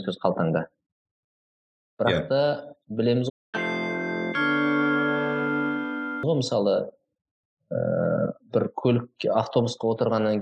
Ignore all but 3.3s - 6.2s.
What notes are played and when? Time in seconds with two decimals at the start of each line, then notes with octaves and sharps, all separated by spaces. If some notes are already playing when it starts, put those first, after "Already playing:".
3.55 F1 F3 A3 G6 C7
4.35 D3 B3 D4 C#5 F6